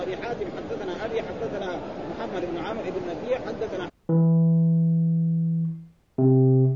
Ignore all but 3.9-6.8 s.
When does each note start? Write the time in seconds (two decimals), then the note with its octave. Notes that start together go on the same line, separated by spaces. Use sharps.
4.09 E3
6.18 C3